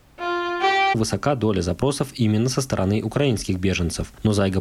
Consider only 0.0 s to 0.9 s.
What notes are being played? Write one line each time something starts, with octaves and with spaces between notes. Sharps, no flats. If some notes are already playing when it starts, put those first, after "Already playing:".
F4
G4